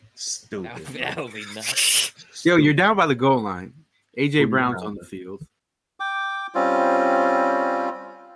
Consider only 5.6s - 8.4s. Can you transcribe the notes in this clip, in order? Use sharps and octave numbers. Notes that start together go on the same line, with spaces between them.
G5 D6
G3 C4 C#4 F4